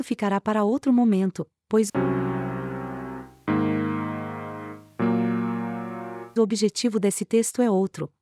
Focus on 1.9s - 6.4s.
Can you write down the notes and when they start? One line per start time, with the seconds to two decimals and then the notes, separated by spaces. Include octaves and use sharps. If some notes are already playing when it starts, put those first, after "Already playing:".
1.94 C2 C3 F#3 C#4 F#4
3.48 G#2 D#3 A#3
4.99 A#2 F#3 A#3